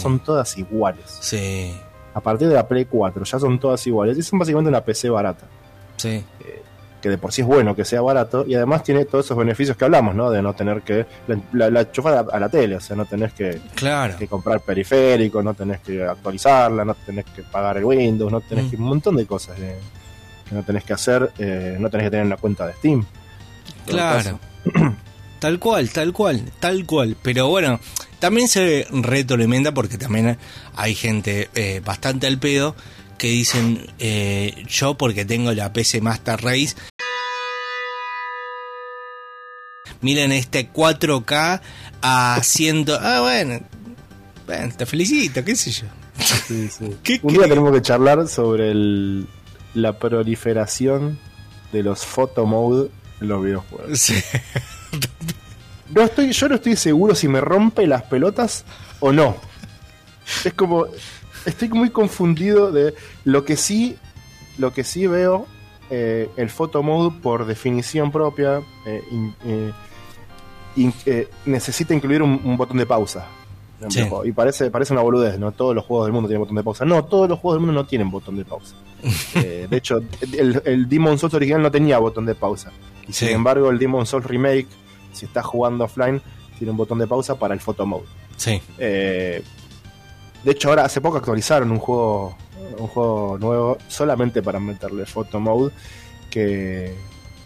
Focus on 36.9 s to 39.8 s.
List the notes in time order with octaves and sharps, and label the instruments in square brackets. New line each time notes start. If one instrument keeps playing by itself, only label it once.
[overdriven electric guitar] B4 [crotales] D#6 G#6 A6